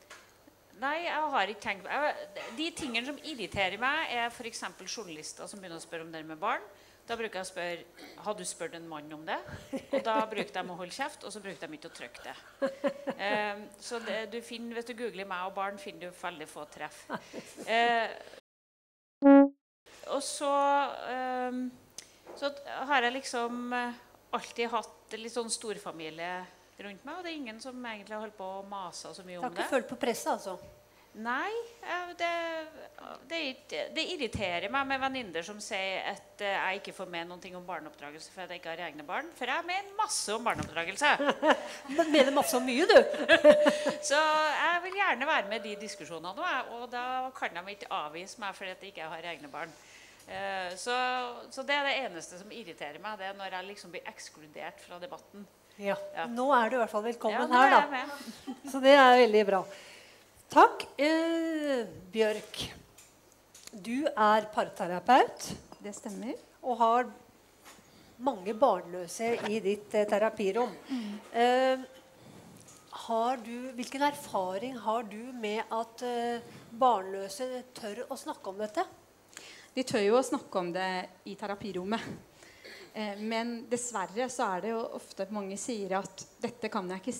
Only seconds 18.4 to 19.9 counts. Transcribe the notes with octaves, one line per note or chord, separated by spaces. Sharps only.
C#4